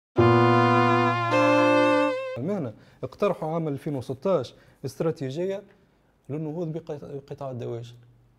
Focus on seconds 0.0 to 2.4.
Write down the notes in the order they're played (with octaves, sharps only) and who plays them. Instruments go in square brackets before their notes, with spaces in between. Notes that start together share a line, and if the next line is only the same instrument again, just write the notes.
[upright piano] A#2 [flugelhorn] B3 [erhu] F4
[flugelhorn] D4 [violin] C5